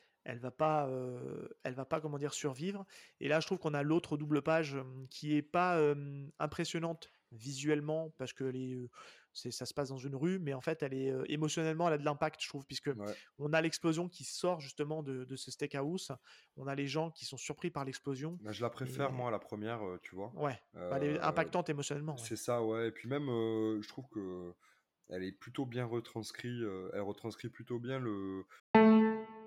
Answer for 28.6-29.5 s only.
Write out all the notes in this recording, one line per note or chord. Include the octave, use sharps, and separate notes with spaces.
A3 A5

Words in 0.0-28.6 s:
elle va pas, euh, elle va pas comment dire survivre. Et là, je trouve qu'on a l'autre double page qui est pas impressionnante visuellement parce que les, c'est, ça se passe dans une rue, mais en fait, elle est euh, émotionnellement, elle a de l'impact, je trouve, puisque Ouais. on a l'explosion qui sort justement de, de ce steakhouse. On a les gens qui sont surpris par l'explosion. Bah, je la préfère, Et- moi, à la première, tu vois. Ouais, bah, elle est Euh, impactante émotionnellement. ouais. C'est ça, ouais. Et puis même, je trouve que elle est plutôt bien retranscrit. euh, elle retranscrit plutôt bien le,